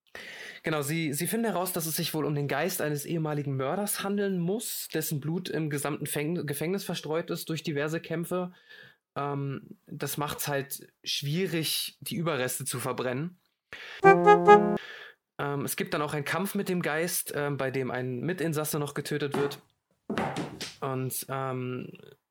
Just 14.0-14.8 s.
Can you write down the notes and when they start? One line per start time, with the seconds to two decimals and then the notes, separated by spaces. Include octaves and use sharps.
14.04 F3 G4
14.26 G#4
14.47 G#3 G#4